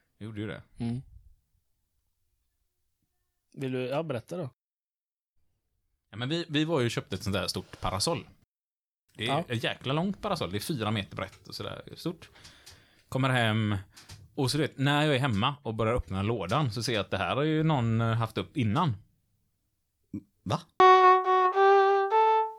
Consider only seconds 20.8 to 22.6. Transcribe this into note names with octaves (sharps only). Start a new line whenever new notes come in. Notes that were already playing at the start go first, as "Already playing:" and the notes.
Already playing: F#4
F#4
G4
A4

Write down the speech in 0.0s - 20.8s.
Jag gjorde ju det. Vill du? Ja, berätta då. Ja, men vi, vi var ju och köpte ett sånt där stort parasoll. Det är Ja. jäkla långt parasoll. Det är fyra meter brett och sådär stort. Kommer hem och så du vet, när jag är hemma och börjar öppna lådan så ser jag att det här har ju någon eh, haft upp innan. Va?